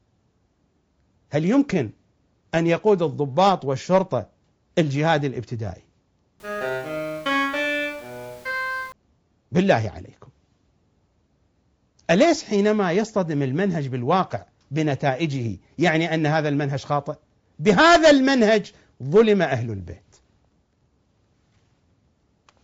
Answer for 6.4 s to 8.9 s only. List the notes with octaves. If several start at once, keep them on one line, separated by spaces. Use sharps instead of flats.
G#3
C3
D#3
C#4
D4
B2
C5